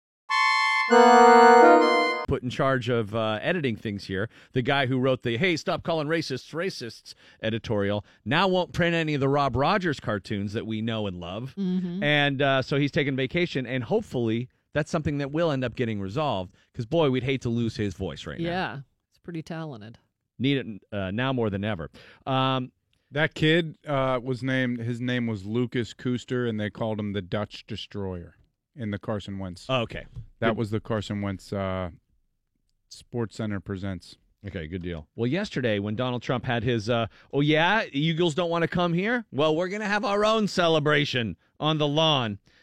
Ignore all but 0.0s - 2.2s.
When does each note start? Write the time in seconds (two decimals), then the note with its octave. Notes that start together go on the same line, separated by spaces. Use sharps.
0.30 A5 C6 C#6
0.91 A#3 B3 F#6
1.62 D#4 F4
1.80 C6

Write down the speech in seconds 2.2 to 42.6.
put in charge of uh, editing things here, the guy who wrote the "Hey, stop calling racists racists" editorial, now won't print any of the Rob Rogers cartoons that we know and love, Mhm. and uh, so he's taking vacation, and hopefully that's something that will end up getting resolved. Because boy, we'd hate to lose his voice right now. Yeah, it's pretty talented. Need it uh, now more than ever. Um, that kid uh, was named. His name was Lucas Kuster, and they called him the Dutch Destroyer in the Carson Wentz. Oh, okay, that was the Carson Wentz uh, Sports Center presents. Okay, good deal. Well, yesterday when Donald Trump had his, uh, oh yeah, Eagles don't want to come here. Well, we're gonna have our own celebration on the lawn,